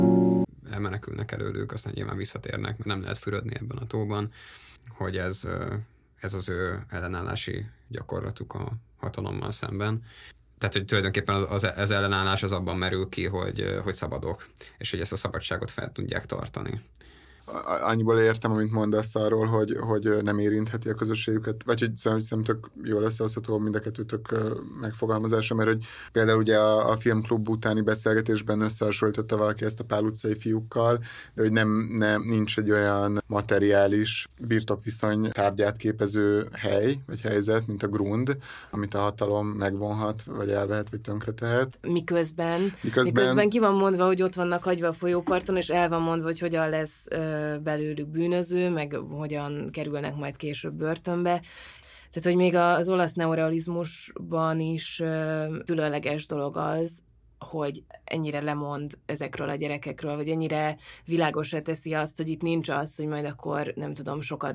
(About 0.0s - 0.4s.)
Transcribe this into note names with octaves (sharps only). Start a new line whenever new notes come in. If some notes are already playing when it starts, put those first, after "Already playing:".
Already playing: A#2 F#3 C#4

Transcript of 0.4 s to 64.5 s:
elmenekülnek előlük, aztán nyilván visszatérnek, mert nem lehet fürödni ebben a tóban, hogy ez, ez az ő ellenállási gyakorlatuk a hatalommal szemben. Tehát, hogy tulajdonképpen az, az, az ellenállás az abban merül ki, hogy, hogy szabadok, és hogy ezt a szabadságot fel tudják tartani annyiból értem, amit mondasz arról, hogy, hogy nem érintheti a közösségüket, vagy hogy szerintem tök jól összehozható mind a kettőtök megfogalmazása, mert hogy például ugye a, a filmklub utáni beszélgetésben összehasonlította valaki ezt a Pál utcai fiúkkal, de hogy nem, nem nincs egy olyan materiális birtokviszony tárgyát képező hely, vagy helyzet, mint a grund, amit a hatalom megvonhat, vagy elvehet, vagy tönkretehet. Miközben, miközben, miközben ki van mondva, hogy ott vannak hagyva a folyóparton, és el van mondva, hogy hogyan lesz belőlük bűnöző, meg hogyan kerülnek majd később börtönbe. Tehát, hogy még az olasz neorealizmusban is különleges dolog az, hogy ennyire lemond ezekről a gyerekekről, vagy ennyire világosra teszi azt, hogy itt nincs az, hogy majd akkor nem tudom, sokat